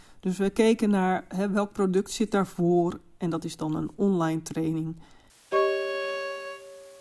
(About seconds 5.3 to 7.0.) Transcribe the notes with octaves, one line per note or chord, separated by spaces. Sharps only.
G4 C#5 D#5 C#6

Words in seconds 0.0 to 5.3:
Dus we keken naar welk product zit daarvoor. En dat is dan een online training.